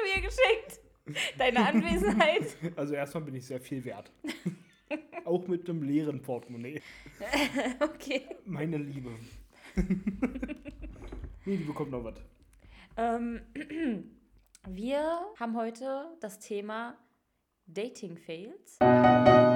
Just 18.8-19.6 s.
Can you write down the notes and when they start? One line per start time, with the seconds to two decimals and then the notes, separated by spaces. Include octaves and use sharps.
18.81 B2 D#5 F#5
19.04 D#5 F#5
19.26 B2 D#5 F#5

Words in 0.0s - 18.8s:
du ihr geschenkt? Deine Anwesenheit? Also, erstmal bin ich sehr viel wert. Auch mit dem leeren Portemonnaie. Okay. Meine Liebe. nee, die bekommt noch was. Ähm, wir haben heute das Thema Dating Fails.